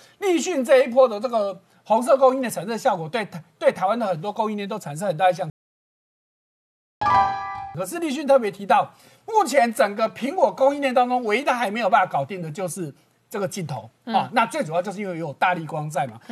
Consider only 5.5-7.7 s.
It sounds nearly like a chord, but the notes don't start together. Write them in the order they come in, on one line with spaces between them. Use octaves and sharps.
G#5 D6 B5 G5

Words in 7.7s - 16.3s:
可是立讯特别提到，目前整个苹果供应链当中，唯一的还没有办法搞定的就是这个镜头啊。那最主要就是因为有大力光在嘛。